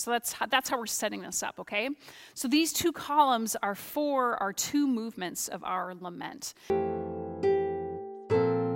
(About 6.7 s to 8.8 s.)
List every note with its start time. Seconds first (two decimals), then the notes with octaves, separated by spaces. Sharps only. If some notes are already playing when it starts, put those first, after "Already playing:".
Already playing: F2 E3 A3 G4
7.43 G4
8.30 A#2 F3 C4 A4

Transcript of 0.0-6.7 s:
So that's how, that's how we're setting this up, okay? So these two columns are for our two movements of our lament.